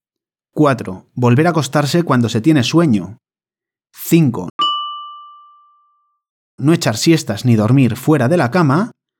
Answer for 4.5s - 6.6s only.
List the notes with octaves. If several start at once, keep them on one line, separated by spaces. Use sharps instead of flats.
D6 F#7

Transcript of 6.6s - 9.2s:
No echar siestas ni dormir fuera de la cama.